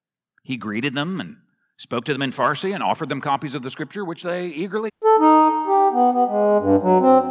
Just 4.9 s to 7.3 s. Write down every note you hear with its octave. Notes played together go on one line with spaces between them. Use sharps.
A4
D#4
G4
B3
B3
G#3
G2
F#3
C4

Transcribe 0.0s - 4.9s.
he greeted them and spoke to them in Farsi, and offered them copies of the scripture, which they eagerly